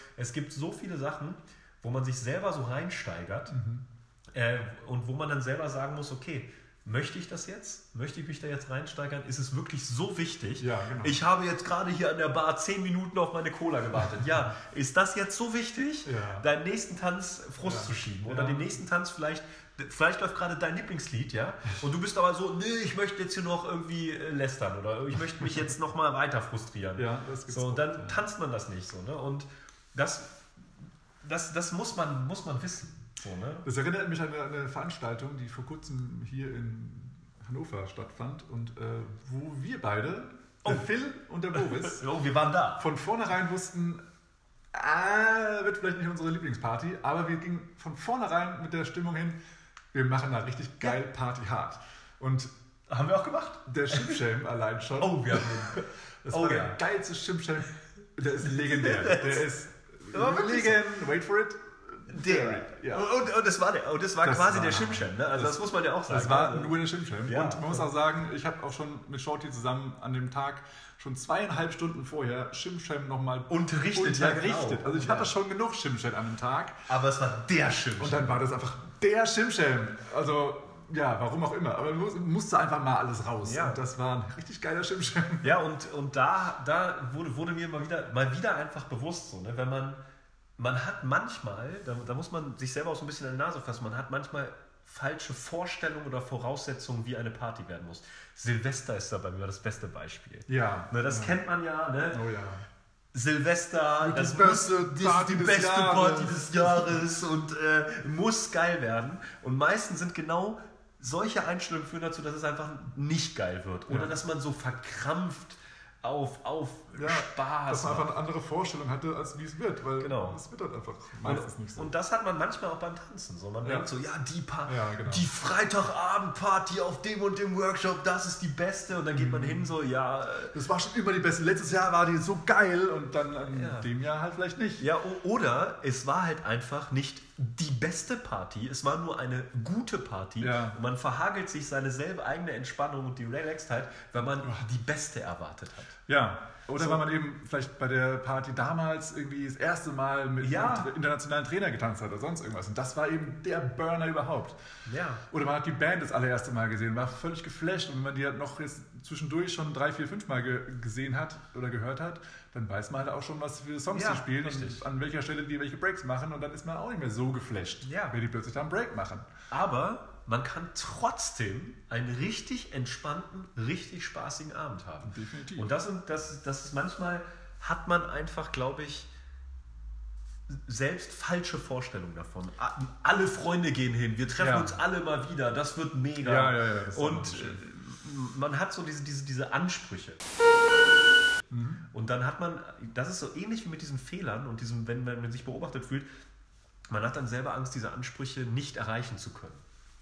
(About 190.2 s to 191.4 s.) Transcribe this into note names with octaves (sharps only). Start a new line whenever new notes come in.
A#4
F#6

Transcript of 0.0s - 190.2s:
es gibt so viele Sachen, wo man sich selber so reinsteigert äh, und wo man dann selber sagen muss, okay, möchte ich das jetzt? Möchte ich mich da jetzt reinsteigern? Ist es wirklich so wichtig? Ja, genau. Ich habe jetzt gerade hier an der Bar 10 Minuten auf meine Cola gewartet. Ja, ist das jetzt so wichtig, Ja. deinen nächsten Tanz Frust Ja. zu schieben? Oder Ja. den nächsten Tanz vielleicht, vielleicht läuft gerade dein Lieblingslied, ja? Und du bist aber so, nee, ich möchte jetzt hier noch irgendwie äh, lästern oder ich möchte mich jetzt noch mal weiter frustrieren. Ja, das gibt's so, und dann tanzt man das nicht so, ne? Und das, das, das muss, man, muss man wissen. So, ne? Das erinnert mich an eine, Veranstaltung, die vor kurzem hier in Hannover stattfand und äh, wo wir beide, der Phil und der Boris, Oh, wir waren da. von vornherein wussten, ah, wird vielleicht nicht unsere Lieblingsparty, aber wir gingen von vornherein mit der Stimmung hin, wir machen da richtig geil Party hard. Und Haben wir auch gemacht. der Schimpfschelm allein schon, Oh, wir haben den. das oh war ja. der geilste Schimpfschelm, der ist legendär. Der ist legend, wait for it. Der. Ja. Und, und das war, der, und das war Das quasi war- der Schimpfschelm. Ne? Also das, muss man ja auch sagen. Das war nur der Schimpfschelm. Ja. Und man muss auch sagen, ich habe auch schon mit Shorty zusammen an dem Tag schon zweieinhalb Stunden vorher Schimpfschelm nochmal Unterrichtet, ja, unterrichtet. genau. Also ich Ja. hatte schon genug Schimpfschelm an dem Tag. Aber es war der Schimpfschelm. Und dann war das einfach der Schimpfschelm. Also ja, warum auch immer. Aber muss, musste einfach mal alles raus. Ja. Und das war ein richtig geiler Schimpfschelm. Ja, und, und da, da wurde, wurde mir mal wieder, mal wieder einfach bewusst, so, ne, wenn man, man hat manchmal, da, da muss man sich selber auch so ein bisschen an die Nase fassen, man hat manchmal falsche Vorstellungen oder Voraussetzungen, wie eine Party werden muss. Silvester ist da bei mir das beste Beispiel. Ja. Ne, das ja. kennt man ja, ne? Oh ja. Silvester, die das beste muss, die, Party die des beste Jahres. Party des Jahres und äh, muss geil werden. Und meistens sind genau solche Einstellungen führen dazu, dass es einfach nicht geil wird. Oder Ja. dass man so verkrampft auf, auf Ja, Spaß. dass man macht. einfach eine andere Vorstellung hatte, als wie es wird, weil Genau. es wird halt einfach meistens Und, nicht so. und das hat man manchmal auch beim Tanzen. So, man Ja. denkt so, ja, die, pa Ja, genau. die Freitagabendparty auf dem und dem Workshop, das ist die beste. Und dann geht Mhm. man hin, so, ja, Das war schon immer die beste. Letztes Jahr war die so geil und dann in Ja. dem Jahr halt vielleicht nicht. ja, oder es war halt einfach nicht die beste Party, es war nur eine gute Party. Ja. Und man verhagelt sich seine selbe eigene Entspannung und die Relaxedheit, weil man die beste erwartet hat. Ja. Oder So. weil man eben vielleicht bei der Party damals irgendwie das erste Mal mit Ja. einem internationalen Trainer getanzt hat oder sonst irgendwas. Und das war eben der Burner überhaupt. Ja. Oder man hat die Band das allererste Mal gesehen, war völlig geflasht. Und wenn man die halt noch jetzt zwischendurch schon drei, vier, fünf Mal ge gesehen hat oder gehört hat, dann weiß man halt auch schon, was für Songs Ja, die spielen richtig. und an welcher Stelle die welche Breaks machen. Und dann ist man auch nicht mehr so geflasht, Ja. wenn die plötzlich da einen Break machen. Aber man kann trotzdem einen richtig entspannten, richtig spaßigen Abend haben. Definitiv. Und das, sind- das, das ist manchmal, hat man einfach, glaube ich, selbst falsche Vorstellungen davon. Alle Freunde gehen hin, wir treffen Ja. uns alle mal wieder, das wird mega. Ja, ja, ja, Und so äh, man hat so diese, diese, diese Ansprüche.